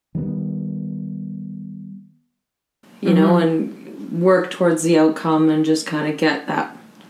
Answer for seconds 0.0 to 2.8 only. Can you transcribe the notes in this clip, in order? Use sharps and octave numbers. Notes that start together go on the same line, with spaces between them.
D#3 G3 A#3 B3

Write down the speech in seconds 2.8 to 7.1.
you mm-hmm. know and work towards the outcome and just kind of get that